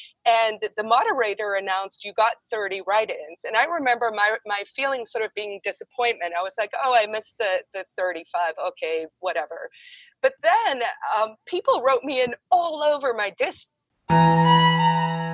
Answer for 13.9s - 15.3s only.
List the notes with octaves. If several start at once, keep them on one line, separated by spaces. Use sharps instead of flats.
E3 A#5
B5
A#5